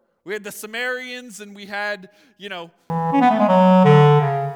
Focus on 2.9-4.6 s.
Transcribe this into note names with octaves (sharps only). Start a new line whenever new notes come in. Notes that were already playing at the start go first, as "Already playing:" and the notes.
Already playing: E3
C#4
B3
A3
G#3
F#3
D3
C#3